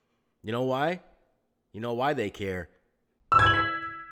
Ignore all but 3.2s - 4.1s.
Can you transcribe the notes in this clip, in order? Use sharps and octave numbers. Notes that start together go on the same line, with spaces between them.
E6
G#6
F#7
B6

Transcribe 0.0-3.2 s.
You know why? You know why they care?